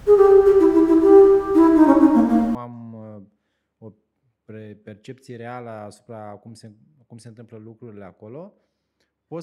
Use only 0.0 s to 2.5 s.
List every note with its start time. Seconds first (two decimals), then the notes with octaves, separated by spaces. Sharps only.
0.07 G#4
0.17 G4
0.46 G4
0.60 E4
0.74 E4
0.88 E4
1.03 G4
1.55 D#4
1.58 E4
1.76 D#4
1.87 C#4
2.01 D#4
2.15 A#3
2.29 A#3